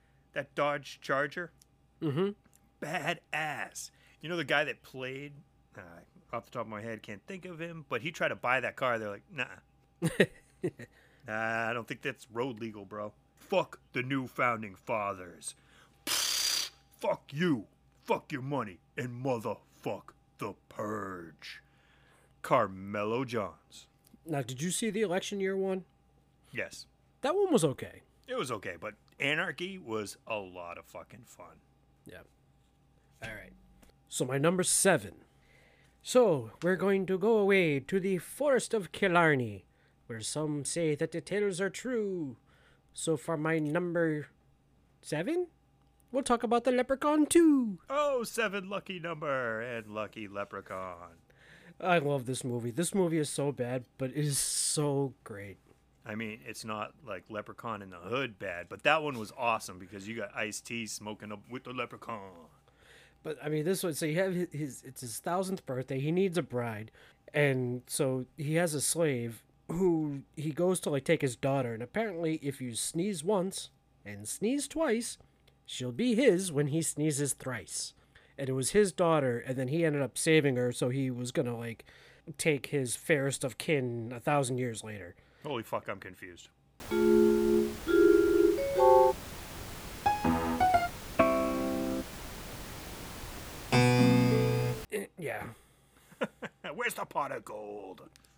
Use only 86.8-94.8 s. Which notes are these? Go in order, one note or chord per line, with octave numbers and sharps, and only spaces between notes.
A3 F4 G#4
E4 F4 G4 G#4
C#5
F#4 G4 C5 G5 A5 C#6
G#5
E2
F#5
F5
G3 C4 E4 E5 C#6
B2
F#3 A#3 C4
A4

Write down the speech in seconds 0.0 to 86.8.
That Dodge Charger, mm-hmm, badass. You know the guy that played, uh, off the top of my head, can't think of him, but he tried to buy that car. They're like, nah, nah, I don't think that's road legal, bro. Fuck the new founding fathers. Fuck you. Fuck your money. And motherfuck the purge. Carmelo Johns. Now, did you see the election year one? Yes. That one was okay. It was okay, but Anarchy was a lot of fucking fun. Yeah. All right. So my number seven. So we're going to go away to the forest of Killarney, where some say that the tales are true. So for my number seven, we'll talk about the Leprechaun Two. Oh, seven lucky number and lucky leprechaun. I love this movie. This movie is so bad, but it is so great. I mean, it's not like Leprechaun in the Hood bad, but that one was awesome because you got Ice T smoking up with the Leprechaun. But I mean, this one. So you have his, his. It's his thousandth birthday. He needs a bride, and so he has a slave who he goes to like take his daughter. And apparently, if you sneeze once and sneeze twice, she'll be his when he sneezes thrice. And it was his daughter, and then he ended up saving her. So he was gonna like take his fairest of kin a thousand years later. Holy fuck, I'm confused.